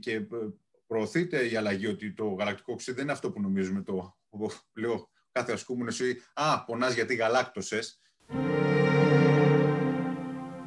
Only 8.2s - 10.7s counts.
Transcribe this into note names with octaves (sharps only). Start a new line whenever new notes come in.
D3 F3 F#3 C4 A#4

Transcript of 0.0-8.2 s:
και προωθείται η αλλαγή ότι το γαλακτικό οξύ δεν είναι αυτό που νομίζουμε το λέω κάθε ασκούμενος ή «Α, πονάς γιατί γαλάκτωσες»,